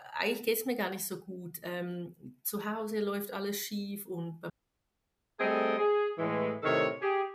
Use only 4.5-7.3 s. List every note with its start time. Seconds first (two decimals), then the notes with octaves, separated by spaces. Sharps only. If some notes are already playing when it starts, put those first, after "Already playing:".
5.39 G3 A3 C4 G#4 A4 D#5
5.78 G#4
6.18 A2 E3 G#3
6.63 A2 C3 D#3 A4 C#5
7.01 G4 G#4